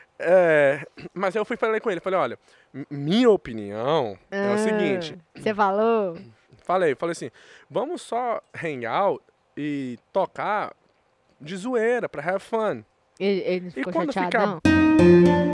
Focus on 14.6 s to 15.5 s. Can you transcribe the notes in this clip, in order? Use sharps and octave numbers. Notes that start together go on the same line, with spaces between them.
D#4
F3
D4